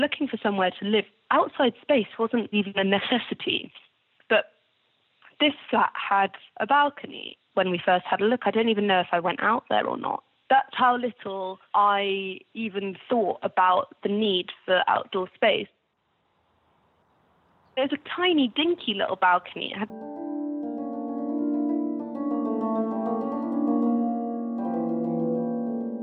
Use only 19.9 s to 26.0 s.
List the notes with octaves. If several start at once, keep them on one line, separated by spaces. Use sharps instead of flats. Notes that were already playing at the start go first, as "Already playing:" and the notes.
Already playing: G3 A3
D4
E4
A#3
C#4
D4
C#4
D4
E4
F4
E4
E4
D4
C#4
A#3
A3
A3
A3
G3
A#3
C#4
D4
E4
C#4
A#3
A#3
G3
F3
E3
F3
E3
F3
G3
A3
G3